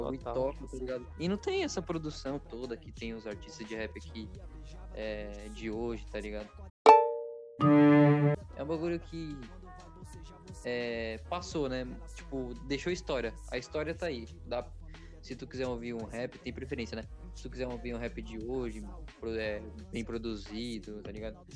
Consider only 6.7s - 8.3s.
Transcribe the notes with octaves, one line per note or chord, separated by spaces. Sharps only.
A4 A#4 D5 A5
D3 D4 D#6